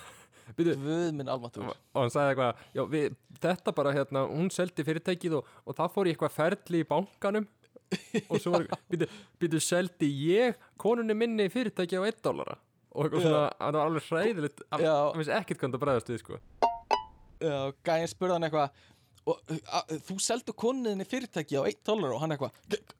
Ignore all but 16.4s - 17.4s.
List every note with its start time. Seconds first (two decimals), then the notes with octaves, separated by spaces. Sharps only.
16.62 F5 A#5
16.91 A5 B5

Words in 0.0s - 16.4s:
Guð minn almáttugur. Og hann sagði eitthvað já, við, þetta bara hérna, hún seldi fyrirtækið og, og það fór í eitthvað ferli í bankanum. Og svo byrju seldi ég konunni minni fyrirtæki á 1 dollara og eitthvað svona, það var alveg hræðilegt hann vissi ekkert hvað það bregðast við sko.